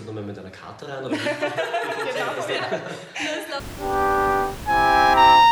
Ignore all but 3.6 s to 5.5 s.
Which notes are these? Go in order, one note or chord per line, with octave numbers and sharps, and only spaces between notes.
B3 D4 G4
C4 E4 G4 G#5
A#5